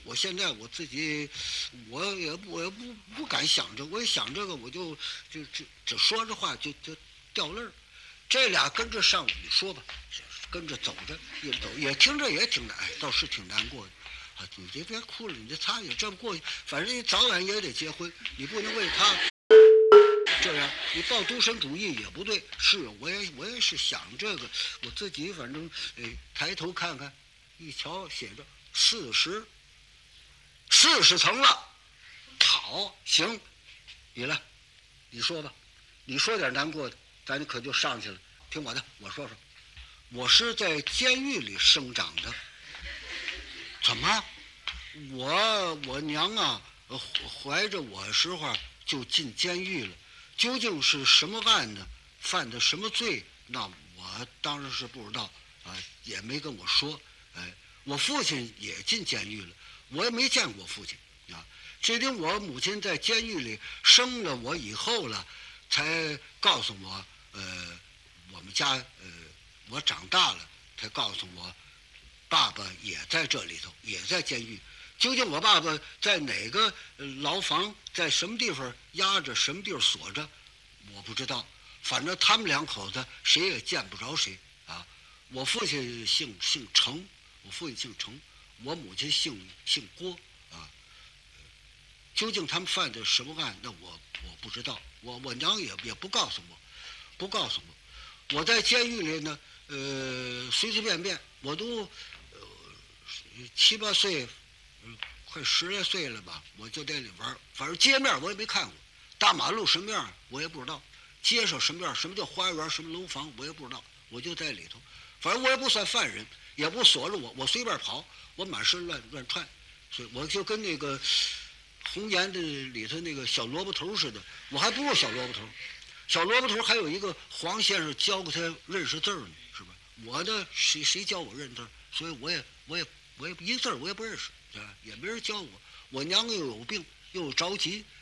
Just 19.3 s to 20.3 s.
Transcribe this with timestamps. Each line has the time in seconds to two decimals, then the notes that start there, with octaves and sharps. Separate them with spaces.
19.51 A4
19.92 G#4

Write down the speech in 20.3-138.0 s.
这样，你抱独身主义也不对。是，我也我也是想这个，我自己反正，抬头看看，一瞧写着四十，四十层了，好，行，你来，你说吧，你说点难过的，咱可就上去了。听我的，我说说。我是在监狱里生长的。怎么？我我娘啊，怀着我时候就进监狱了。究竟是什么案呢？犯的什么罪？那我当然是不知道啊，也没跟我说。哎，我父亲也进监狱了，我也没见过父亲啊。只等我母亲在监狱里生了我以后了，才告诉我，呃，我们家呃，我长大了，才告诉我。爸爸也在这里头，也在监狱。究竟我爸爸在哪个牢房，在什么地方压着，什么地方锁着，我不知道。反正他们两口子谁也见不着谁啊。我父亲姓姓程，我父亲姓程，我母亲姓姓郭啊。究竟他们犯的什么案，那我我不知道。我我娘也也不告诉我，不告诉我。我在监狱里呢，呃，随随便便我都呃。七八岁，嗯，快十来岁了吧，我就在里玩反正街面我也没看过，大马路什么样我也不知道，街上什么样，什么叫花园，什么楼房我也不知道，我就在里头。反正我也不算犯人，也不锁着我，我随便跑，我满身乱乱窜，所以我就跟那个红岩的里头那个小萝卜头似的，我还不如小萝卜头。小萝卜头还有一个黄先生教过他认识字呢，是吧？我呢，谁谁教我认字所以我也我也。我也一个字我也不认识，啊，也没人教我。我娘又有病，又着急，